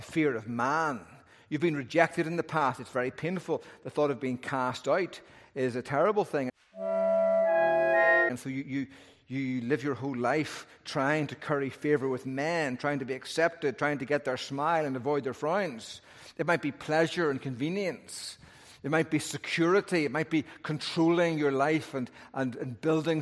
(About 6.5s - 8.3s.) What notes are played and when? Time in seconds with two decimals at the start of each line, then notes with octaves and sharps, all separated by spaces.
6.74 G3 E5
7.46 D#2 F4 G#5
7.93 D#3 F4 C5 A#6